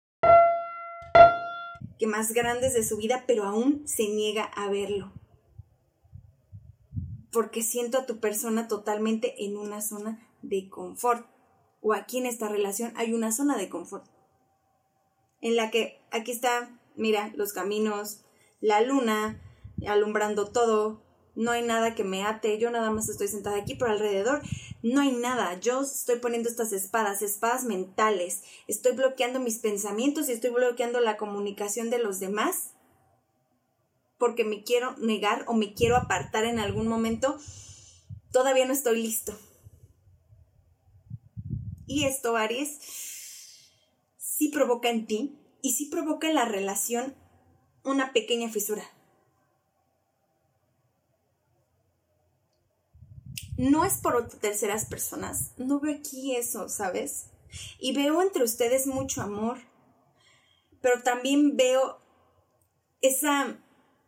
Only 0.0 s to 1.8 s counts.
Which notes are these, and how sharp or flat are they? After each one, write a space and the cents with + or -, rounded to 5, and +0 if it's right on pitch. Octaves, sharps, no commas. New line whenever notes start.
F5 -45
F5 -25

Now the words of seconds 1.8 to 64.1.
que más grandes de su vida, pero aún se niega a verlo. Porque siento a tu persona totalmente en una zona de confort. O aquí en esta relación hay una zona de confort. En la que aquí está, mira, los caminos, la luna, alumbrando todo, no hay nada que me ate, yo nada más estoy sentada aquí, por alrededor no hay nada, yo estoy poniendo estas espadas, espadas mentales, estoy bloqueando mis pensamientos y estoy bloqueando la comunicación de los demás porque me quiero negar o me quiero apartar en algún momento, todavía no estoy listo. Y esto, Aries, sí provoca en ti y sí provoca en la relación una pequeña fisura. No es por terceras personas. No veo aquí eso, ¿sabes? Y veo entre ustedes mucho amor, pero también veo esa,